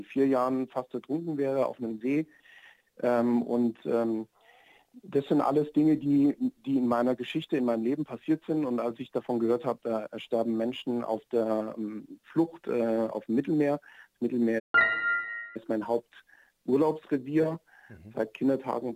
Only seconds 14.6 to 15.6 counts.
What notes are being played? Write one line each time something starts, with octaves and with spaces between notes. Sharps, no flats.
F6 A#6 B6